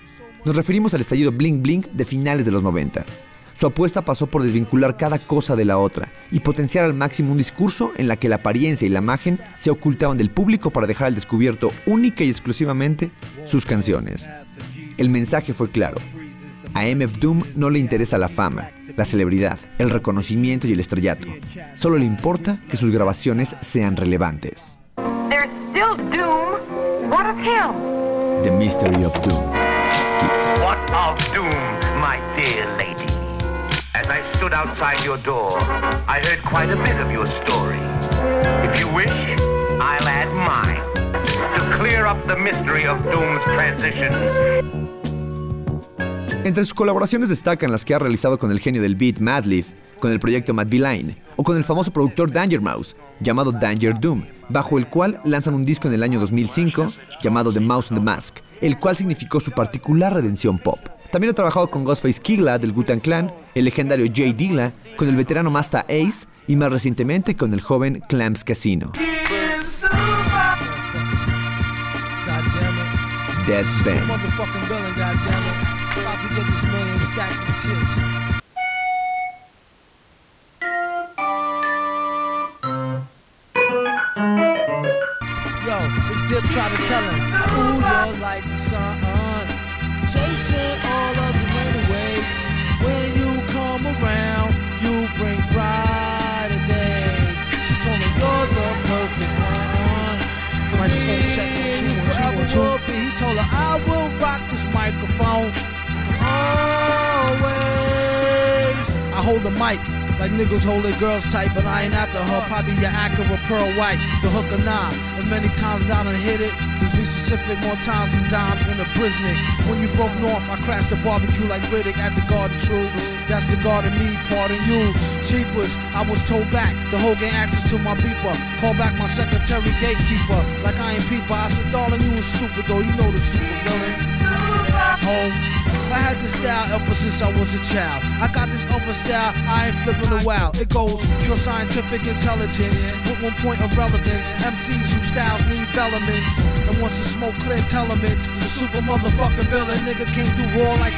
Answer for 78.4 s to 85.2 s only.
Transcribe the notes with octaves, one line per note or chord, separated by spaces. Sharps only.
F#5
F4 A#6 B6
D4 G5 B5 D6
A6
C3 E6
B4
B3
G#5
F#6
G#3
E4
D#5
D3
C#5
F#6